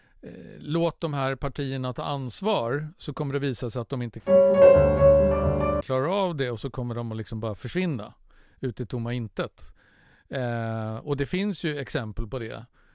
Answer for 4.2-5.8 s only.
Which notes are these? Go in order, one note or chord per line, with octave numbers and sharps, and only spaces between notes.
G3 C#5
G3 C#5
C5
D2
D2 C#5
G3
D5
D2
D5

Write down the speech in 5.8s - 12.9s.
klarar av det och så kommer de att liksom bara försvinna ut i tomma intet. Eh, och det finns ju exempel på det.